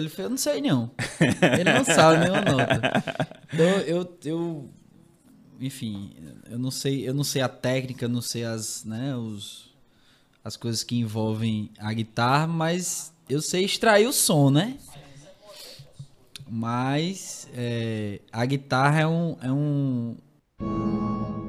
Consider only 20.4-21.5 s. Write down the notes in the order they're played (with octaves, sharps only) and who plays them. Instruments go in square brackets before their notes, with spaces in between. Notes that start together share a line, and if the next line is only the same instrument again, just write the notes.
[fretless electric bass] D#1 A2 E3 [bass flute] G#3 [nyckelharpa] C#5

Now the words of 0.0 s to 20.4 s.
Ele fala, eu não sei não. Ele não sabe nenhuma nota. Então eu, eu. Enfim, eu não sei, eu não sei a técnica, não sei as, né, os, as coisas que envolvem a guitarra, mas eu sei extrair o som, né? Mas é, a guitarra é um, é, um,